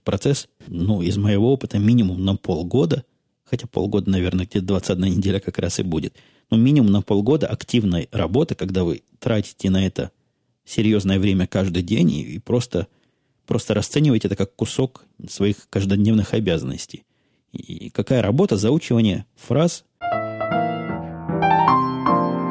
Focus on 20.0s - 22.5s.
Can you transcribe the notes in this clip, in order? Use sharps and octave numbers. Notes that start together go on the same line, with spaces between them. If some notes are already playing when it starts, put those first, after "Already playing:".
F5
A2 E5
E5
E3 A#3 F5
E2
E3 G3
G5
A5
A#5
C3 C6
F3 A#3 D4 C6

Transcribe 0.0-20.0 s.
Процесс, ну, из моего опыта, минимум на полгода, хотя полгода, наверное, где-то 21 неделя как раз и будет, но минимум на полгода активной работы, когда вы тратите на это серьезное время каждый день и, и просто, просто расцениваете это как кусок своих каждодневных обязанностей. И какая работа заучивание фраз,